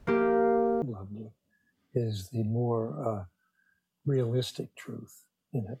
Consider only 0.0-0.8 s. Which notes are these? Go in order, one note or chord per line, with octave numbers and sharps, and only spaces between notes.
A#3 G4